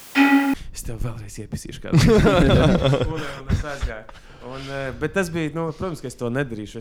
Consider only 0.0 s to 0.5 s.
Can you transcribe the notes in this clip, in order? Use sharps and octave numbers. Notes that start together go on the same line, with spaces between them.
C#4